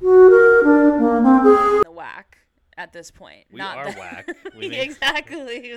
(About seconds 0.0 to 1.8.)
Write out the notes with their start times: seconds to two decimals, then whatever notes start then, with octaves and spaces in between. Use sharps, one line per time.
0.01 F#4
0.30 A#4
0.64 D4
0.98 A#3
1.23 C4
1.44 G#4